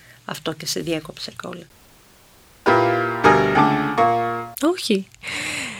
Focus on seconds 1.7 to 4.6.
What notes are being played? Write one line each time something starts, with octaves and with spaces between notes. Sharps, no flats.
A#2 A#3 E4 F4 G4 B4
D2 B2 G3 A#4 G#5 D#6
C#2 D3 A3 D6
A#2 A#3 C#6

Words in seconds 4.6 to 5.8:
Όχι.